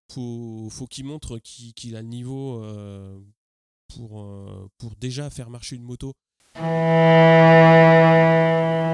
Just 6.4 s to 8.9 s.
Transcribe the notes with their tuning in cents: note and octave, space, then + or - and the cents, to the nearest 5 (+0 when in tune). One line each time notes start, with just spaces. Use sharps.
E3 -15